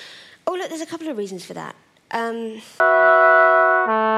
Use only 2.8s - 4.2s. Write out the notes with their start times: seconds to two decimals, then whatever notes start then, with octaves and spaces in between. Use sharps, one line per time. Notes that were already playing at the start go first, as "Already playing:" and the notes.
Already playing: F#4 B4 E5
3.87 A3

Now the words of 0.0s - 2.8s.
Oh, look, there's a couple of reasons for that. Um,